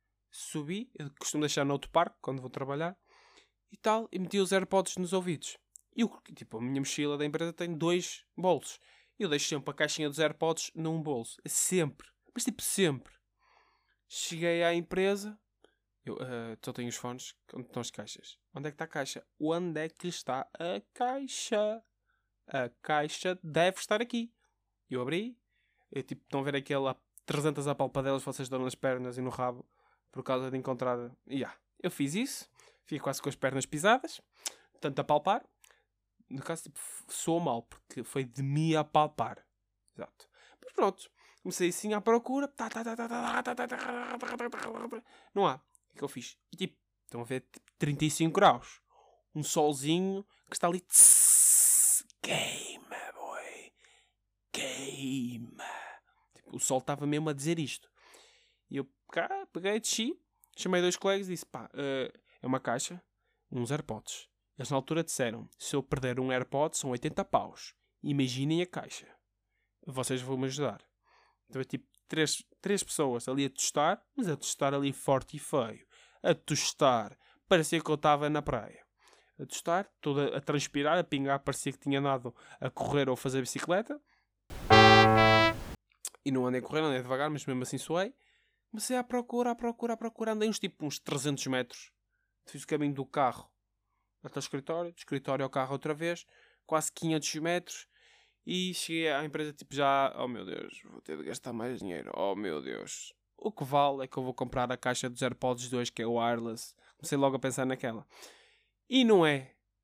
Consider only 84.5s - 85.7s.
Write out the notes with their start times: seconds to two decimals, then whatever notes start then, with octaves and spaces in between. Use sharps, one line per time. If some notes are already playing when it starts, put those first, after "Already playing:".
84.70 A2 G4
85.16 E4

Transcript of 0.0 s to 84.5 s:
subi, eu costumo deixar no outro parque quando vou trabalhar e tal, e meti os AirPods nos ouvidos. E eu, tipo, a minha mochila da empresa tem dois bolsos. Eu deixo sempre a caixinha dos AirPods num bolso. Sempre. Mas tipo, sempre. Cheguei à empresa. Eu uh, só tenho os fones. Onde estão as caixas? Onde é que está a caixa? Onde é que está a caixa? A caixa deve estar aqui. Eu abri, eu, tipo, estão a ver aquela 300 apalpadelas vocês dão nas pernas e no rabo por causa de encontrar. Yeah. Eu fiz isso, fiquei quase com as pernas pisadas, tanto a palpar. No caso, tipo, soou mal, porque foi de mim a palpar. Exato. Mas pronto, comecei assim à procura. Não há. O que é eu fiz? E tipo, estão a ver 35 graus. Um solzinho que está ali. Queima, boy. Queima o sol estava mesmo a dizer isto. E eu cá, peguei, desci, chamei dois colegas e disse: pá, uh, é uma caixa, uns AirPods. Eles na altura disseram: se eu perder um AirPod são 80 paus. Imaginem a caixa. Vocês vão-me ajudar. Então é tipo três, três pessoas ali a testar, mas a testar ali forte e feio. A testar. Parecia que eu estava na praia. A testar, toda a transpirar, a pingar, parecia que tinha andado a correr ou a fazer bicicleta.